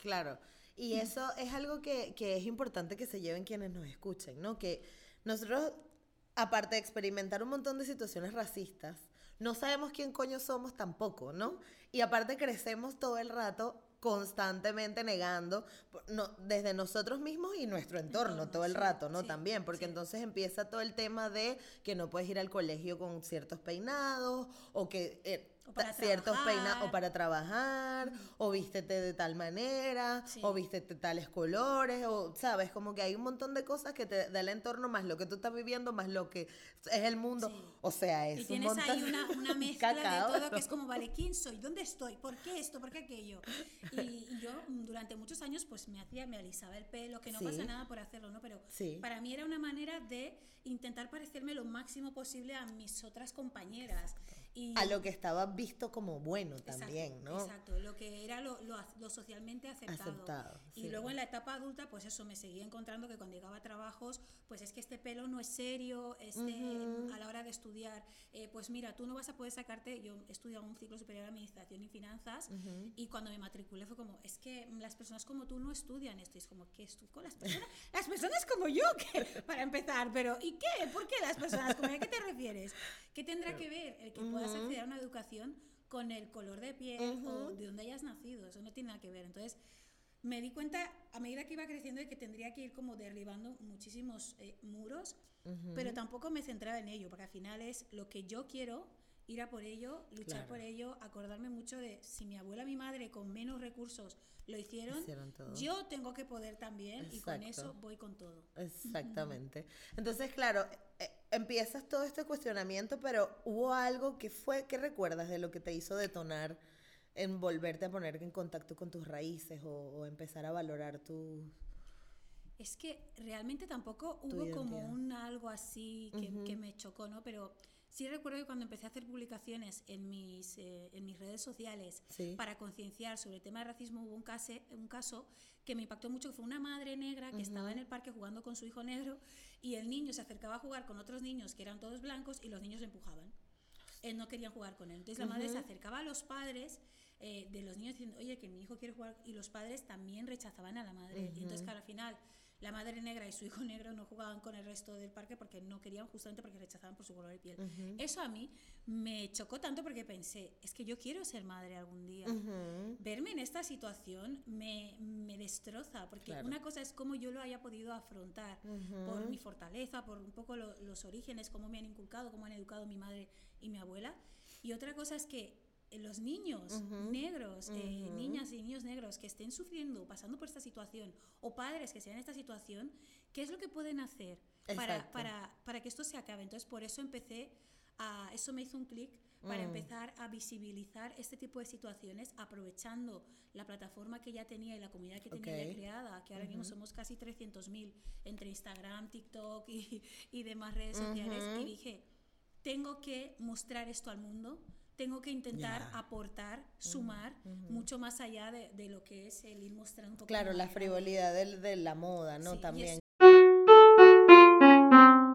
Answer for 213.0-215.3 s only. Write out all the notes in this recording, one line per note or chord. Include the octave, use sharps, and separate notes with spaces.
F#4
A4
F#4
F4
C#4
C4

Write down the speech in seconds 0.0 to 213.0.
claro. Y eso es algo que, que es importante que se lleven quienes nos escuchen, ¿no? Que nosotros, aparte de experimentar un montón de situaciones racistas, no sabemos quién coño somos tampoco, ¿no? Y aparte crecemos todo el rato constantemente negando no, desde nosotros mismos y nuestro entorno todo el rato, ¿no? También, porque entonces empieza todo el tema de que no puedes ir al colegio con ciertos peinados o que eh, ciertos peinados o para trabajar, o vístete de tal manera, o vístete tales colores, o sabes, como que hay un montón de cosas que te da el entorno, más lo que tú estás viviendo, más lo que es el mundo. O sea, es y tienes ahí una, una mezcla de todo que es como, vale, ¿quién soy? ¿Dónde estoy? ¿Por qué esto? ¿Por qué aquello? Y, yo durante muchos años pues me hacía, me alisaba el pelo, que no pasa nada por hacerlo, ¿no? Pero para mí era una manera de intentar parecerme lo máximo posible a mis otras compañeras a lo que estaba visto como bueno también, ¿no? Exacto, lo que era lo, lo, socialmente aceptado. y luego en la etapa adulta, pues eso, me seguía encontrando que cuando llegaba a trabajos, pues es que este pelo no es serio, este, a la hora de estudiar, eh, pues mira, tú no vas a poder sacarte, yo he estudiado un ciclo superior de administración y finanzas, y cuando me matriculé fue como, es que las personas como tú no estudian esto, y es como, ¿qué estudio con las personas? las personas como yo, que, para empezar, pero ¿y qué? ¿Por qué las personas como yo? ¿A qué te refieres? ¿Qué tendrá que ver el que puedas acceder a una educación con el color de piel o de donde hayas nacido. Eso no tiene nada que ver. Entonces, me di cuenta a medida que iba creciendo de que tendría que ir como derribando muchísimos eh, muros, pero tampoco me centraba en ello, porque al final es lo que yo quiero, ir a por ello, luchar por ello, acordarme mucho de si mi abuela, mi madre con menos recursos lo hicieron, yo tengo que poder también y con eso voy con todo. Exactamente. Entonces, claro, empiezas todo este cuestionamiento, pero hubo algo que fue, ¿qué recuerdas de lo que te hizo detonar en volverte a poner en contacto con tus raíces o, empezar a valorar tu... Es que realmente tampoco hubo como un algo así que, que me chocó, ¿no? Pero Sí recuerdo que cuando empecé a hacer publicaciones en mis, eh, en mis redes sociales para concienciar sobre el tema de racismo, hubo un, un caso que me impactó mucho, que fue una madre negra que estaba en el parque jugando con su hijo negro y el niño se acercaba a jugar con otros niños que eran todos blancos y los niños le empujaban. Él no quería jugar con él. Entonces la madre se acercaba a los padres eh, de los niños diciendo, oye, que mi hijo quiere jugar, y los padres también rechazaban a la madre. Y entonces, que al final la madre negra y su hijo negro no jugaban con el resto del parque porque no querían, justamente porque rechazaban por su color de piel. Eso a mí me chocó tanto porque pensé, es que yo quiero ser madre algún día. Verme en esta situación me, me destroza, porque una cosa es cómo yo lo haya podido afrontar por mi fortaleza, por un poco los orígenes, cómo me han inculcado, cómo han educado mi madre y mi abuela. Y otra cosa es que los niños negros, eh, niñas y niños negros que estén sufriendo, pasando por esta situación, o padres que estén en esta situación, ¿qué es lo que pueden hacer para, para, para, que esto se acabe? Entonces, por eso empecé a, eso me hizo un clic para mm. empezar a visibilizar este tipo de situaciones, aprovechando la plataforma que ya tenía y la comunidad que tenía ya creada, que ahora mismo somos casi 300.000 entre Instagram, TikTok y, y demás redes sociales, y dije, tengo que mostrar esto al mundo tengo que intentar aportar, sumar, mucho más allá de, lo que es el ir mostrando. Claro, la frivolidad de, la moda, ¿no? También.